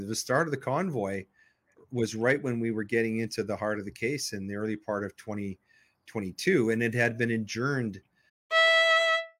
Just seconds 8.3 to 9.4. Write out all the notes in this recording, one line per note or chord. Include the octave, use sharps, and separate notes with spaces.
E5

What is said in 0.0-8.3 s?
The start of the convoy was right when we were getting into the heart of the case in the early part of 2022, and it had been adjourned